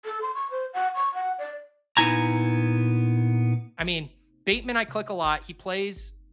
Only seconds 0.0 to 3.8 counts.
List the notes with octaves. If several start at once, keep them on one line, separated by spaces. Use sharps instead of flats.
A4
C6
C#6
C5
F#5
C#6
F#5
D5
A#2 B3 D#4 E4 G#5 A#5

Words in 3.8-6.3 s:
I mean, Bateman, I click a lot. He plays